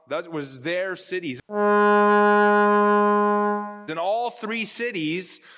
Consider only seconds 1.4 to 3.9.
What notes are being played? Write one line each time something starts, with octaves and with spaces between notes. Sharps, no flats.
G#3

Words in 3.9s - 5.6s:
And all three cities